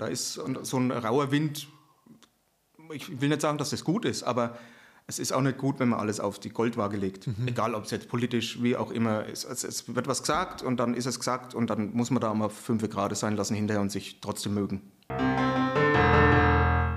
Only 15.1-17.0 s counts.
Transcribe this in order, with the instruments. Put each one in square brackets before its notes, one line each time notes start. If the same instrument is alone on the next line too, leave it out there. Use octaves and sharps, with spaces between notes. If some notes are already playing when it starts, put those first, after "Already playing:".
Already playing: [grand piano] C2
C3
C4
C4
D3
E1
D3
E1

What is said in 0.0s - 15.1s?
Da ist so ein rauer Wind. Ich will nicht sagen, dass das gut ist, aber es ist auch nicht gut, wenn man alles auf die Goldwaage legt. Mhm. Egal, ob es jetzt politisch wie auch immer ist. Es, es wird was gesagt und dann ist es gesagt und dann muss man da mal fünf Grad sein lassen hinterher und sich trotzdem mögen.